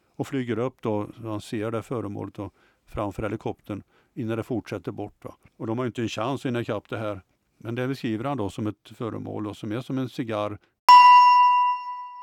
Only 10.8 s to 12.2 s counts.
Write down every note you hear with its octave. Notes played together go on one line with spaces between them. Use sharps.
B5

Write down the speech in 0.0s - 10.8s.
Och flyger upp då, så han ser det föremålet då, framför helikoptern innan det fortsätter bort. Va? Och de har inte en chans att hinna ikapp det här. Men det beskriver han då som ett föremål då, som är som en cigarr,